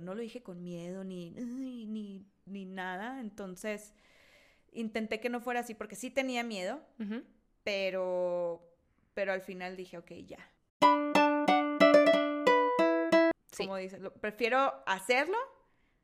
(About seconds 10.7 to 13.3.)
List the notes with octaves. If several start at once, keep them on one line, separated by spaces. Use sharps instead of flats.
D4 B5
D4 A5
D4 F#5
D4 E5
D5
E5
D4
B4
E4
E4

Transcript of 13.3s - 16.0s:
Sí. Como dices, prefiero hacerlo